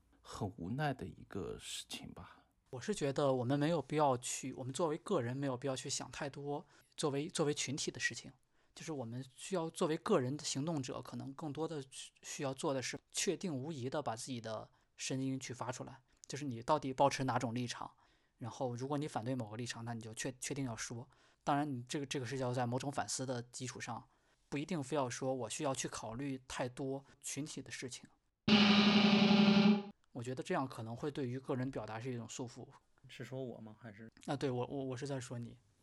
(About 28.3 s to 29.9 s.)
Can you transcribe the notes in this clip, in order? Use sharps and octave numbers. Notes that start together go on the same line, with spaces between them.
G3 G#3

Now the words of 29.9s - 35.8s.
我觉得这样可能会对于个人表达是一种束缚。是说我吗？还是啊，对我我我是在说你，